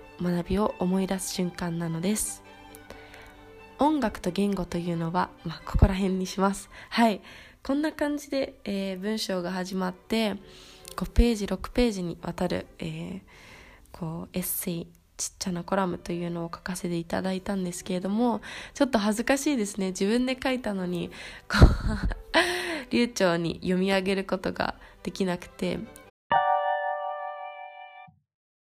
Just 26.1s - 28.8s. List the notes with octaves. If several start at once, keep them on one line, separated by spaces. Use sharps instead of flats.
D5 F#5 G5 A#5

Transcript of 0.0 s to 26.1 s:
学びを思い出す瞬間なのです。音楽と言語というのは、まあ、ここら辺にします。はい。こんな感じで、えー、文章が始まって 5ページ6ページにわたる、えー、こうエッセイちっちゃなコラムというのを書かせていただいたんですけれどもちょっと恥ずかしいですね。自分で書いたのにこう流暢に読み上げることができなくて